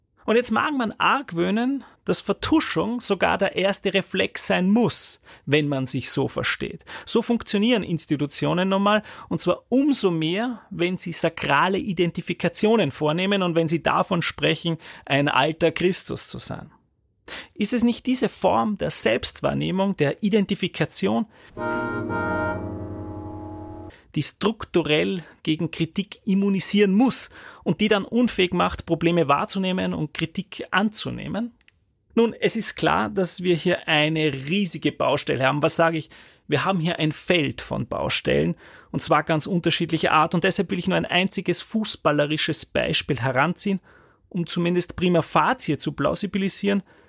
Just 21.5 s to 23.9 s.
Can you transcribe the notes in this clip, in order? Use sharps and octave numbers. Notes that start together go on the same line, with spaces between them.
A#2 G#3 D#4 A#4
B2
G#2
A#2
F#2 G#3 D#4 A#4
F#2
G#2